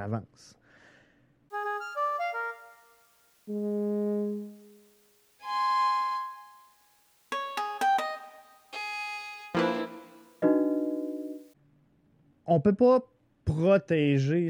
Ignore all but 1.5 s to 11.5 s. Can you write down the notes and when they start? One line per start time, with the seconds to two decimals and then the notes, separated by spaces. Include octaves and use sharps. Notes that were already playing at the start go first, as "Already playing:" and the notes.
1.52 G#4
1.64 G#4
1.80 F6
1.96 D5
2.19 F5
2.33 A#4
3.49 G#3
5.43 G#5 C6
7.32 C#5
7.57 G#4
7.81 G5
7.98 D#5
8.73 G#4
9.55 F3 A#3 C4 D4 E4 B4
10.42 D4 D#4 F#4 B4 D#5